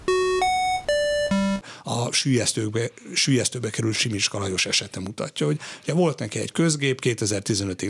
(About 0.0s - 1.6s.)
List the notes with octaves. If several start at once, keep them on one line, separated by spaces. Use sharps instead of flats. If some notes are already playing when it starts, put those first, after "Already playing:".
F#4
F#5
D5
G3